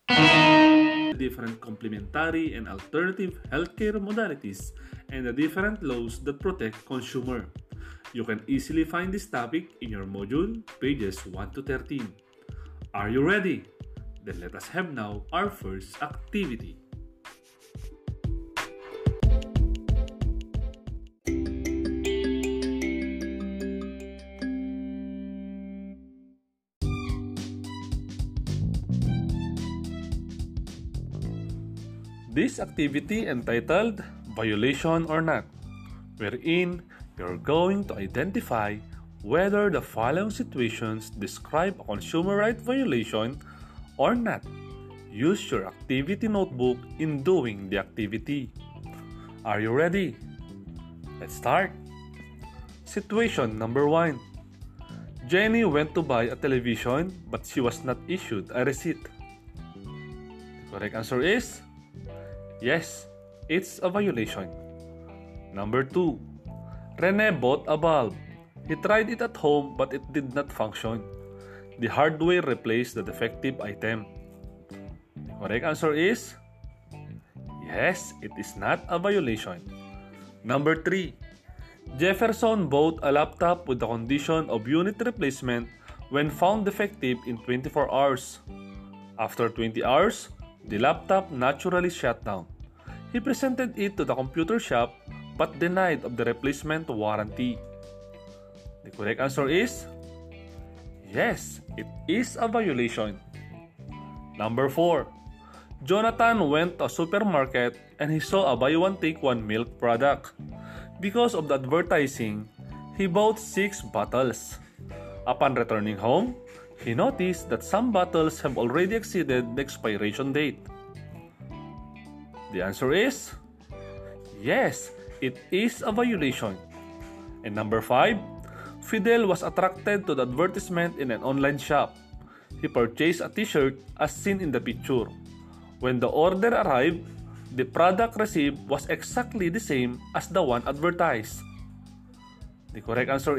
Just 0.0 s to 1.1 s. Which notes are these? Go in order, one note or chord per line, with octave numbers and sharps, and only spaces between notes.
B3
D#3
E4
D#4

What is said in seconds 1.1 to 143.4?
different complementary and alternative healthcare modalities and the different laws that protect consumer. You can easily find this topic in your module pages 1 to 13. Are you ready? Then let us have now our first activity. This activity entitled Violation or Not, wherein you're going to identify whether the following situations describe a consumer right violation or not. Use your activity notebook in doing the activity. Are you ready? Let's start. Situation number one Jenny went to buy a television but she was not issued a receipt. The correct answer is Yes, it's a violation. Number 2. Rene bought a bulb. He tried it at home but it did not function. The hardware replaced the defective item. Correct answer is Yes, it is not a violation. Number 3. Jefferson bought a laptop with the condition of unit replacement when found defective in 24 hours. After 20 hours, the laptop naturally shut down. He presented it to the computer shop but denied of the replacement warranty. The correct answer is Yes, it is a violation. Number 4. Jonathan went to a supermarket and he saw a buy one take one milk product. Because of the advertising, he bought 6 bottles. Upon returning home, he noticed that some bottles have already exceeded the expiration date. The answer is yes, it is a violation. And number 5, Fidel was attracted to the advertisement in an online shop. He purchased a t-shirt as seen in the picture. When the order arrived, the product received was exactly the same as the one advertised. The correct answer